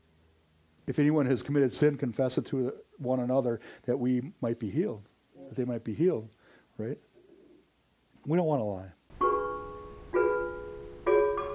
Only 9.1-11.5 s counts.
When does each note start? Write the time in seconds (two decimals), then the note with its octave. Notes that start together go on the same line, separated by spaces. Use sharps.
9.21 D4 F4 G#4 B4 C#6
10.13 D4 F4 G#4 B4
11.06 F4 G#4 C#5 D6
11.37 D6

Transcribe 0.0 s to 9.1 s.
if anyone has committed sin, confess it to one another that we might be healed, that they might be healed, right? We don't want to lie.